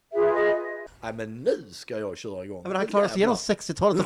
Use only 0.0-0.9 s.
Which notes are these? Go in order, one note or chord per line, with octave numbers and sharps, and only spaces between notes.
F4 G#4 B4 E5
D#5